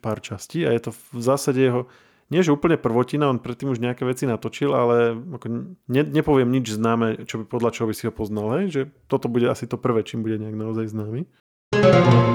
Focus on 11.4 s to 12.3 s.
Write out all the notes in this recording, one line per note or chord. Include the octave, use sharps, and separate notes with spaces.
G#3
F#3
F3
B2
A#2